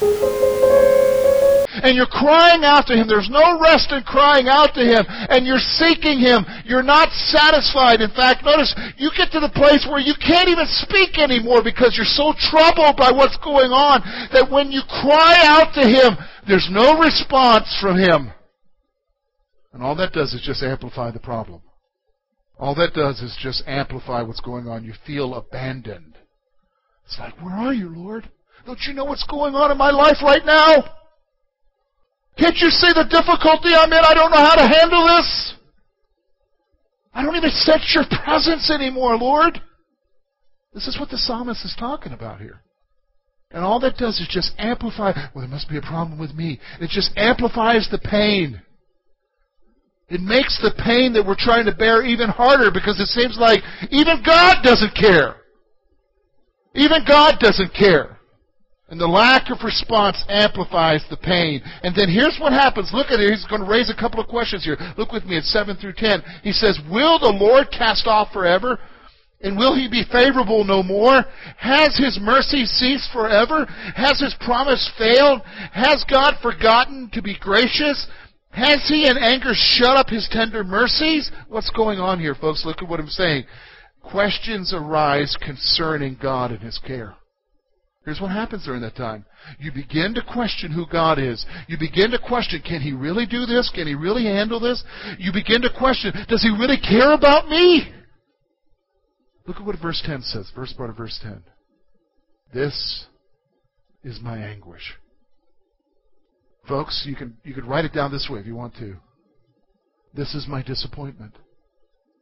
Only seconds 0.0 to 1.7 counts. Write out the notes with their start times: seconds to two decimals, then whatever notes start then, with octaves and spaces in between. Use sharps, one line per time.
0.02 G#4
0.22 C5
0.42 C5
0.62 C5
0.70 C#5
0.77 C5
1.24 C#5
1.42 C#5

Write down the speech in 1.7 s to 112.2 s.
and you're crying out to Him. There's no rest in crying out to Him, and you're seeking Him. You're not satisfied. In fact, notice, you get to the place where you can't even speak anymore because you're so troubled by what's going on that when you cry out to Him, there's no response from Him. And all that does is just amplify the problem. All that does is just amplify what's going on. You feel abandoned. It's like, where are you, Lord? Don't you know what's going on in my life right now? Can't you see the difficulty I'm in? I don't know how to handle this. I don't even sense your presence anymore, Lord. This is what the psalmist is talking about here. And all that does is just amplify, well, there must be a problem with me. It just amplifies the pain. It makes the pain that we're trying to bear even harder because it seems like even God doesn't care. Even God doesn't care. And the lack of response amplifies the pain. And then here's what happens. Look at it. He's going to raise a couple of questions here. Look with me at 7 through 10. He says, Will the Lord cast off forever? And will he be favorable no more? Has his mercy ceased forever? Has his promise failed? Has God forgotten to be gracious? Has he in anger shut up his tender mercies? What's going on here, folks? Look at what I'm saying. Questions arise concerning God and his care. Here's what happens during that time. You begin to question who God is. You begin to question, can He really do this? Can He really handle this? You begin to question, does He really care about me? Look at what verse 10 says, verse part of verse 10. This is my anguish. Folks, you can, you can write it down this way if you want to. This is my disappointment.